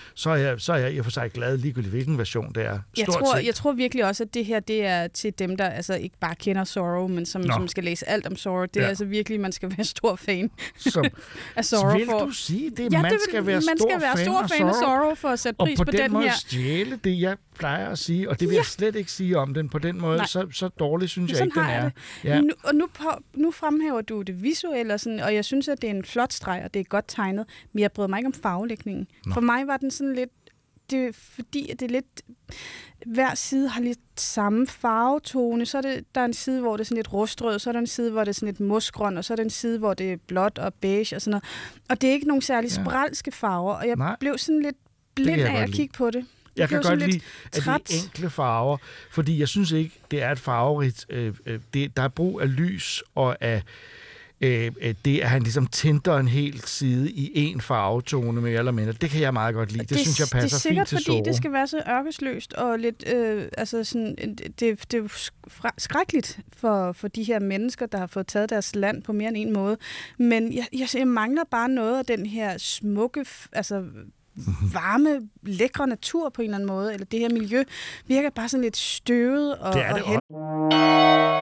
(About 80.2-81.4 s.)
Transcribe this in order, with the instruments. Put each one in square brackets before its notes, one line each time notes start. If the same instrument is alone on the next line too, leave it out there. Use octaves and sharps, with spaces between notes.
[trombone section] D#3
[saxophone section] D#4 C#5 E5 [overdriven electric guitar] F#5